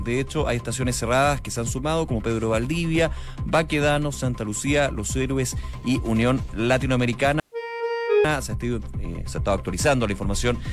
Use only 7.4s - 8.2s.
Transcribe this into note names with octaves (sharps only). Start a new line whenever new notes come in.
A#4
A#4
G#4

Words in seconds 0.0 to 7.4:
De hecho, hay estaciones cerradas que se han sumado, como Pedro Valdivia, Baquedano, Santa Lucía, Los Héroes y Unión Latinoamericana.